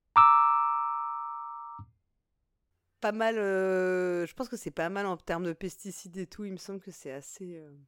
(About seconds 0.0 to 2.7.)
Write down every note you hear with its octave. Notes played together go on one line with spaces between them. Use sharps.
A#5 D6 E6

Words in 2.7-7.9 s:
Pas mal. je pense que c'est pas mal en termes de pesticides et tout. Il me semble que c'est assez.